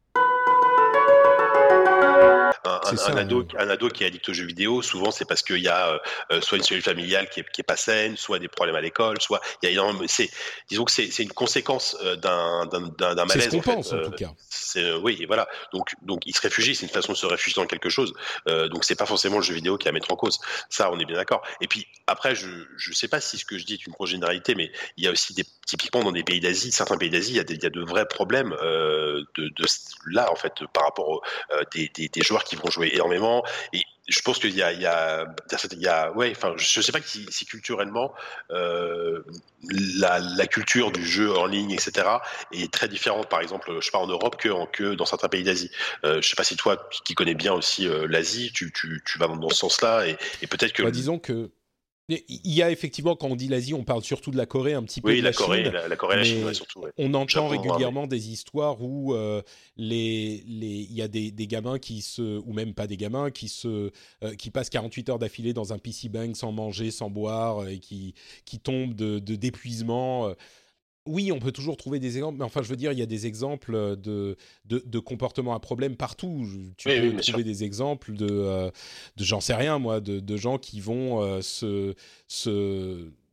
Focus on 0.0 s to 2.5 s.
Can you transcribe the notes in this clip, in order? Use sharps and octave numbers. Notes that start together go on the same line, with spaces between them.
B4
B4
B4
A4
C#5
C#5
B4
A4
G#4
F#4
F#4
C#4
B3